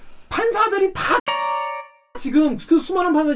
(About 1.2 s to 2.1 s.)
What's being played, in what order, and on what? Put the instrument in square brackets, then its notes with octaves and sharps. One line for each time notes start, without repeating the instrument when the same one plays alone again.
[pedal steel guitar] C#5 D5 A#5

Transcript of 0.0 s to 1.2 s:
판사들이 다